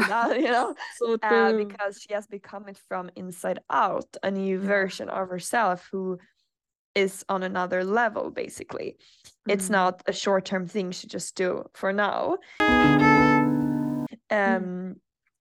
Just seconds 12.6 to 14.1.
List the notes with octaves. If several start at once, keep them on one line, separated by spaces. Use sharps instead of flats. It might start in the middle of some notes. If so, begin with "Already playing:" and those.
Already playing: D#4 G#4
B3
D3
B3 A4
B3